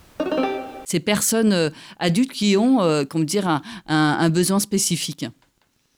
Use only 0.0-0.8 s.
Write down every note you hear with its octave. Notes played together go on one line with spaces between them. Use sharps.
D#4
F#4
D#4
C4
G4